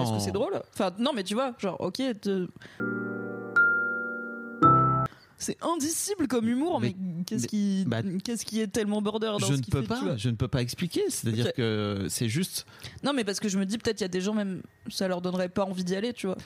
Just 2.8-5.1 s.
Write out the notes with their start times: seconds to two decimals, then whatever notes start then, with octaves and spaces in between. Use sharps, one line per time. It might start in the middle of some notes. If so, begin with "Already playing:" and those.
Already playing: A#2 G3 B3 D4 F#4 F6
3.56 F6
4.62 C2 C3 E3 E6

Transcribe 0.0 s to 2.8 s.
est-ce que c'est drôle? Enfin, non, mais tu vois, genre, ok, te-